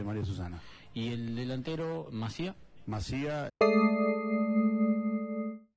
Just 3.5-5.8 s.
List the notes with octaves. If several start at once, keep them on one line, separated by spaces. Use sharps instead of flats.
G#3 A3 A4 D5 D#6 C7